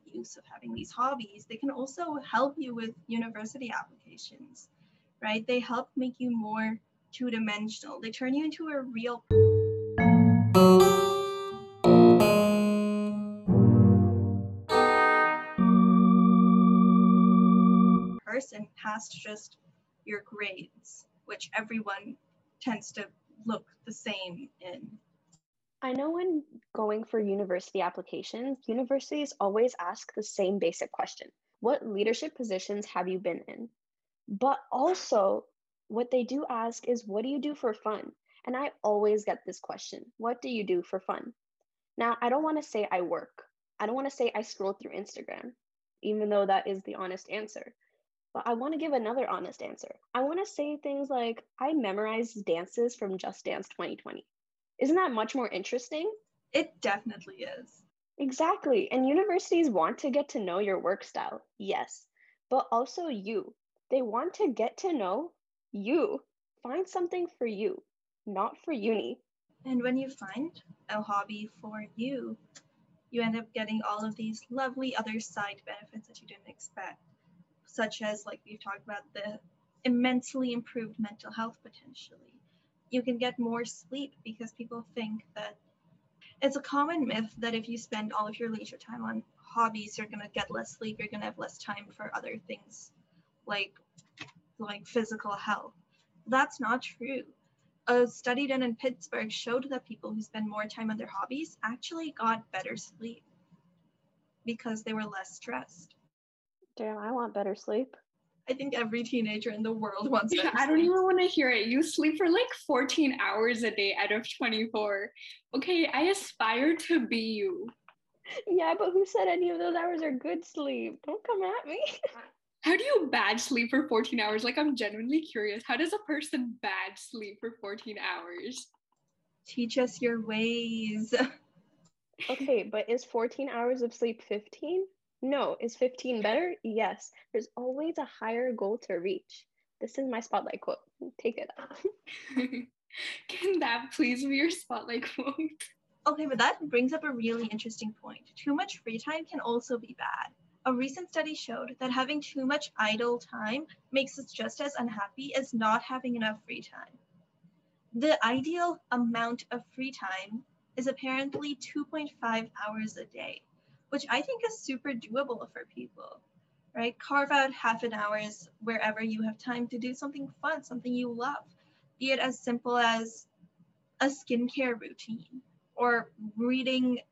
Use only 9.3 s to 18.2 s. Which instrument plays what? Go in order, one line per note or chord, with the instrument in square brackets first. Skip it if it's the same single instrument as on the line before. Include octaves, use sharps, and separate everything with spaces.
[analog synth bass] G#2 [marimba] A4
[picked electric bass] A2 [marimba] F3 A#3
[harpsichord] F#3
G4
A#1
G#3
[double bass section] G2 A#2
[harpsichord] B3 G4 A4 [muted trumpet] D#4
[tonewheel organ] F#3 A#3 D6